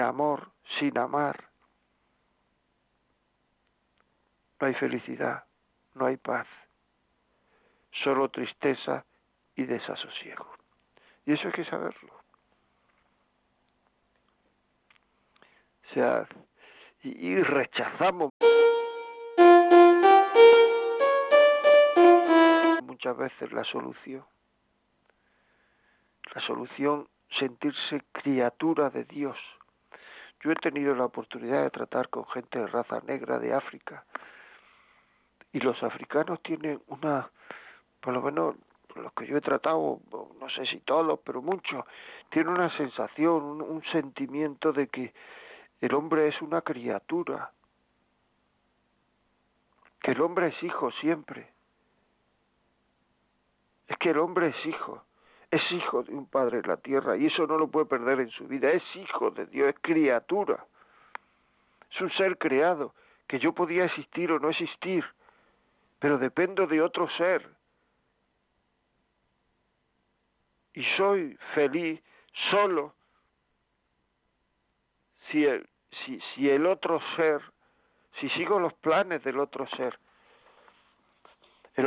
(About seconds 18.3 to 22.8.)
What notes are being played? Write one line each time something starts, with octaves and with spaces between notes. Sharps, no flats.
A#4
F4
F4
G4
A#4
C#5
D5
D5
F4
E4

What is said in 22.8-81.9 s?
muchas veces la solución. La solución, sentirse criatura de Dios. Yo he tenido la oportunidad de tratar con gente de raza negra de África y los africanos tienen una, por lo menos los que yo he tratado, no sé si todos, pero muchos, tienen una sensación, un, un sentimiento de que el hombre es una criatura, que el hombre es hijo siempre. Es que el hombre es hijo, es hijo de un padre en la tierra y eso no lo puede perder en su vida, es hijo de Dios, es criatura, es un ser creado, que yo podía existir o no existir, pero dependo de otro ser. Y soy feliz solo si el, si, si el otro ser si sigo los planes del otro ser. El